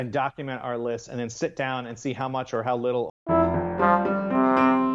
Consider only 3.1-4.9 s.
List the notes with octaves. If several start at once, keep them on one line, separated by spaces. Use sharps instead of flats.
F1 E4
F2
F3 G3
G3
C3 C4
C4